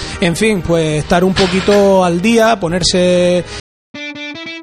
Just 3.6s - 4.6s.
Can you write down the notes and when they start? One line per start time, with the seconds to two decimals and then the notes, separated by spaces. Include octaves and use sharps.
3.95 D4
4.15 D4
4.35 E4
4.46 E4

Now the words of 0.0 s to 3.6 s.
en fin, pues estar un poquito al día, ponerse